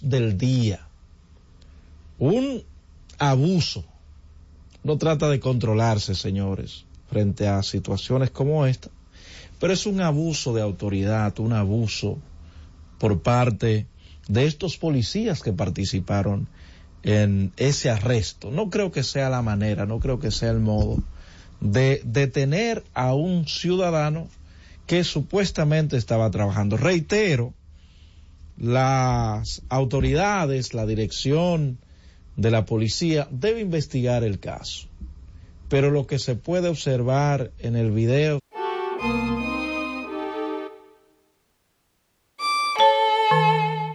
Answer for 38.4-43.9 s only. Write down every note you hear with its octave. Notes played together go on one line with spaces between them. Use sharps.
F#4 G4 A4
C2 A#3 B3 A5 C6 D#6
C4 D#4 C6 D#6
D#4 G4 A4
D6
A4 C#5 A5
D#3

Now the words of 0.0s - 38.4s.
del día. Un abuso. No trata de controlarse, señores, frente a situaciones como esta. Pero es un abuso de autoridad, un abuso por parte de estos policías que participaron en ese arresto. No creo que sea la manera, no creo que sea el modo de detener a un ciudadano que supuestamente estaba trabajando. Reitero, las autoridades, la dirección de la policía debe investigar el caso. Pero lo que se puede observar en el video,